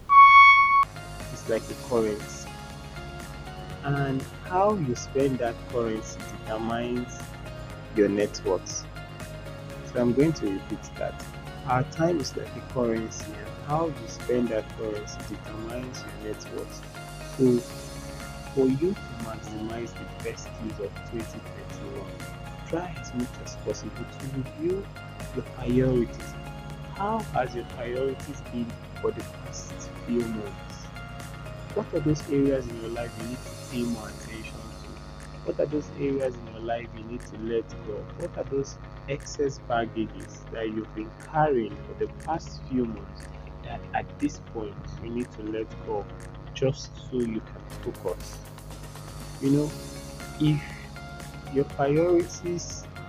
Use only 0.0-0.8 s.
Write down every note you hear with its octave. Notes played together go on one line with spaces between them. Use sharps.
C#6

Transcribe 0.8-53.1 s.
is like a currency, and how you spend that currency determines your net worth. So I'm going to repeat that. Our time is like a currency, and how you spend that currency determines your net worth. So for you to maximize the best use of 2021, try as much as possible to review your priorities. How has your priorities been for the past few months? What are those areas in your life you need to pay more attention to? What are those areas in your life you need to let go? What are those excess baggages that you've been carrying for the past few months that at this point you need to let go just so you can focus? You know, if your priorities